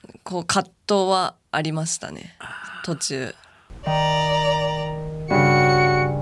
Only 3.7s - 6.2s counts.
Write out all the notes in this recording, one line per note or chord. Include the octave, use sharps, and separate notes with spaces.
D#3 D5 A#5
G2 C#3 F#4 C#7